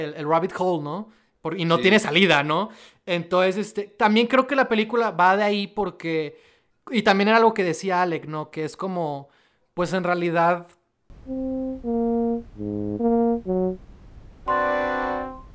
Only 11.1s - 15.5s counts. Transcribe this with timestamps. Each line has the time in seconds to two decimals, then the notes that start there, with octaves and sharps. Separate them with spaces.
11.27 C4
11.84 A#3
12.58 G#2
13.00 A#3
13.46 F#3
14.48 C4 D4 F#4 B4 D5 C6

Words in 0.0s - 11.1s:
El, rabbit hole, ¿no? y no tiene salida, ¿no? Entonces, este, también creo que la película va de ahí porque, y también era algo que decía Alec, ¿no? Que es como, pues en realidad...